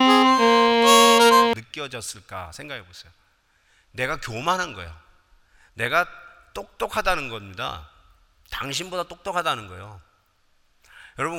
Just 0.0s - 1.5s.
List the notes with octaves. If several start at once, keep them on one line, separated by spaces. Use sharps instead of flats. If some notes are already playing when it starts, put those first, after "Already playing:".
Already playing: C4
G#4
C5
A#3
C#5
A#4
C5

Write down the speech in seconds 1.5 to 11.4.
느껴졌을까 생각해 보세요. 내가 교만한 거예요. 내가 똑똑하다는 겁니다. 당신보다 똑똑하다는 거예요. 여러분,